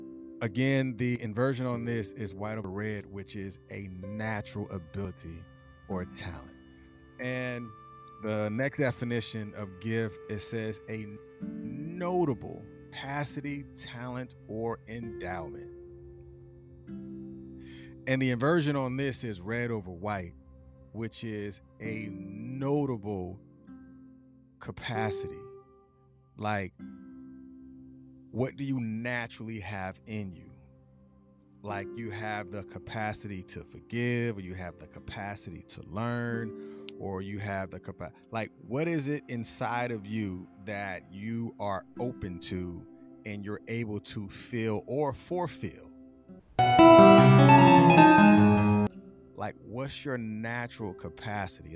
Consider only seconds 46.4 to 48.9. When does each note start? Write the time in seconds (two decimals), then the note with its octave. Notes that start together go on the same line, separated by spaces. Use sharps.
46.59 B2 F#5
46.79 E4
46.99 G3
47.18 C3 G5
47.39 C#4
47.49 A5
47.58 F3 A#5
47.68 A5
47.78 E3
47.90 G#5
47.97 D#4 A5
48.18 G#3 G#5
48.37 G#2
48.57 G#2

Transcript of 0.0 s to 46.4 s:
again, the inversion on this is white over red, which is a natural ability or talent. And the next definition of gift it says a notable capacity, talent, or endowment. And the inversion on this is red over white, which is a notable capacity. Like, what do you naturally have in you? Like, you have the capacity to forgive, or you have the capacity to learn, or you have the capacity. Like, what is it inside of you that you are open to and you're able to feel or fulfill?